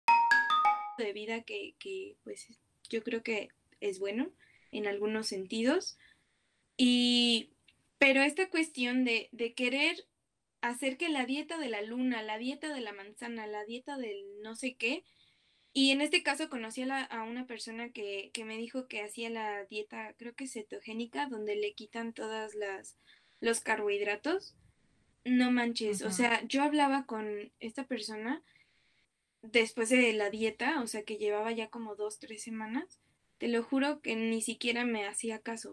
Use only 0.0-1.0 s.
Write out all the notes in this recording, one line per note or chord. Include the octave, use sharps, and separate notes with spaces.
A#5
G#6
D#6
G#5